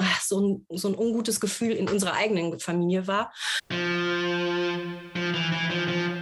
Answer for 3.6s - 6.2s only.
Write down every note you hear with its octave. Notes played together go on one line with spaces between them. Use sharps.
F3
F3
E3
E3
F3
F3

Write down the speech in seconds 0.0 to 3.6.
so ein, so ein ungutes Gefühl in unserer eigenen Familie war.